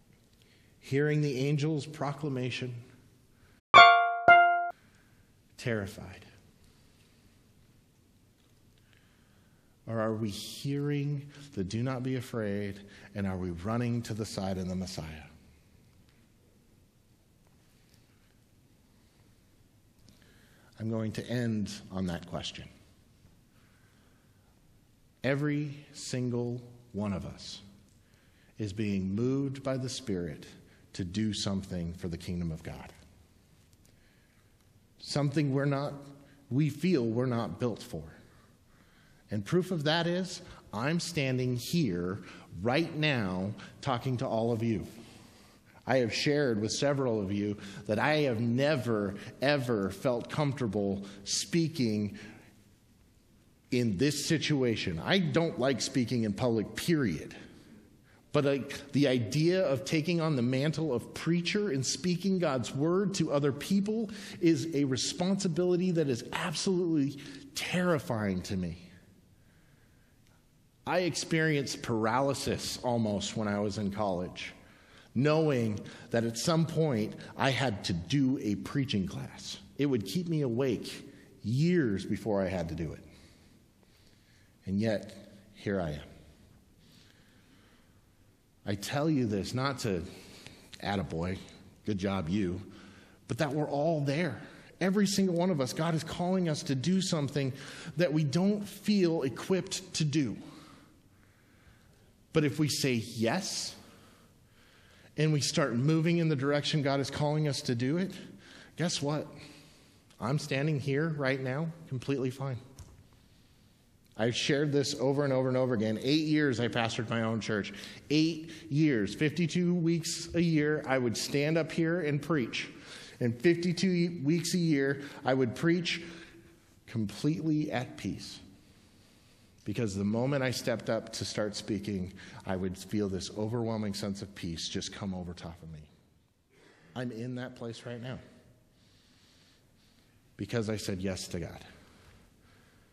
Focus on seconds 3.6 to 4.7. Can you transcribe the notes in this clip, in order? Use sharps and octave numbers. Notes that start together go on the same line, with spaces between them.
F5 C#6 D6
F5